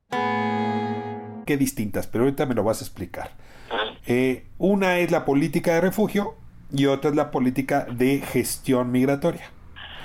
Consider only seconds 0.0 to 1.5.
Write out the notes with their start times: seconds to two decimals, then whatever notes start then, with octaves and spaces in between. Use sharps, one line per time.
0.12 A2 A#3 B3 G#4